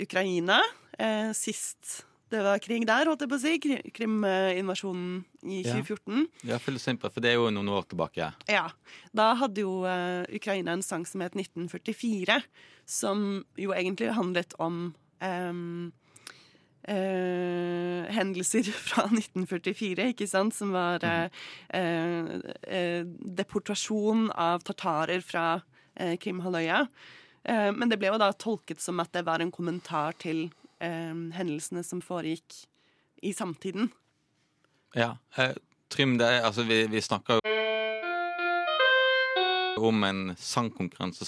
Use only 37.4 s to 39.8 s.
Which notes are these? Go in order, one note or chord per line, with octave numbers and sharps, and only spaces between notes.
A3
F4
F4
D#5
C5
F#4